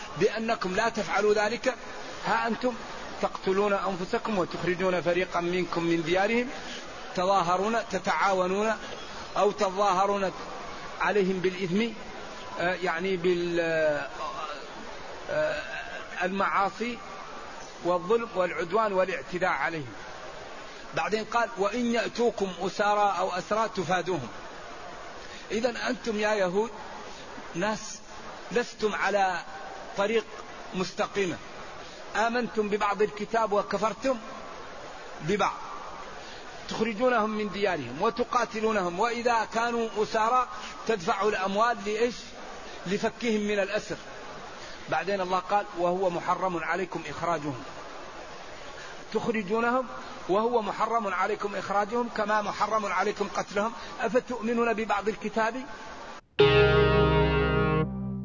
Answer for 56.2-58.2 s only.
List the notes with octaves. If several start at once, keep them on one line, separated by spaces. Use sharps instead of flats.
C2 C3 D#3 G3 G#4